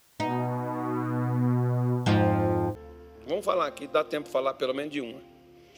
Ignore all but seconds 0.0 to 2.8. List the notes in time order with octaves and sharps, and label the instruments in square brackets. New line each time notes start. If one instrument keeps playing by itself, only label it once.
[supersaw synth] B2 [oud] D#4
[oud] F2 G#2 F3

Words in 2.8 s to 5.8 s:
Vamos falar aqui, dá tempo de falar pelo menos de uma.